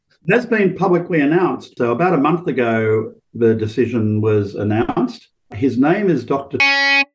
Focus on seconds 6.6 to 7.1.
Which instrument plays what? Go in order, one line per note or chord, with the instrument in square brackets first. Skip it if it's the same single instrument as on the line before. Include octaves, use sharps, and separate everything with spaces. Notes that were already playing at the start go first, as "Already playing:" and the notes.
Already playing: [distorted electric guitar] C#4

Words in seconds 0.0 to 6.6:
That's been publicly announced. So, about a month ago, the decision was announced. His name is Dr.